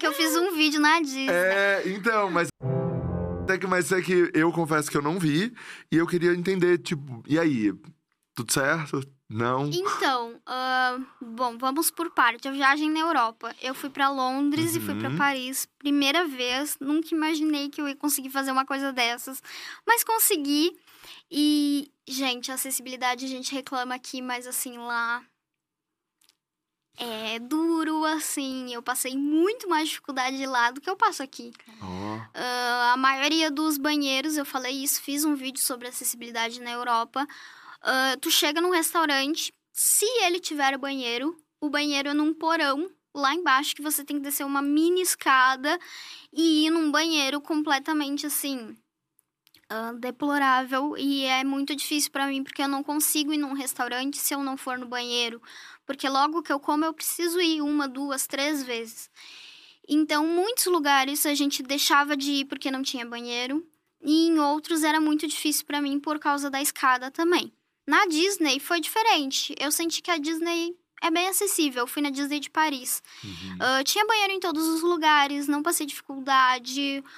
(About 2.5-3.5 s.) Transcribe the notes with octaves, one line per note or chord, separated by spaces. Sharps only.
C3 E3 F3
B1 F2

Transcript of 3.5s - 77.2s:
é que, mas é que eu confesso que eu não vi e eu queria entender, tipo, e aí? Tudo certo? Não? Então, ah, bom, vamos por parte. A viagem na Europa. Eu fui pra Londres e fui pra Uhum. Paris. Primeira vez. Nunca imaginei que eu ia conseguir fazer uma coisa dessas. Mas consegui. E, gente, a acessibilidade a gente reclama aqui, mas assim, lá. É duro, assim. Eu passei muito mais dificuldade lá do que eu passo aqui. Ó, Ah, a maioria dos banheiros, eu falei isso, fiz um vídeo sobre acessibilidade na Europa. Ah, tu chega num restaurante, se ele tiver banheiro, o banheiro é num porão lá embaixo que você tem que descer uma mini escada e ir num banheiro completamente assim ah, deplorável e é muito difícil pra mim porque eu não consigo ir num restaurante se eu não for no banheiro, porque logo que eu como eu preciso ir uma, duas, três vezes. Então, muitos lugares a gente deixava de ir porque não tinha banheiro, e em outros era muito difícil pra mim por causa da escada também. Na Disney foi diferente. Eu senti que a Disney é bem acessível. Eu fui na Disney de Paris. uhum. Ah, tinha banheiro em todos os lugares, não passei dificuldade,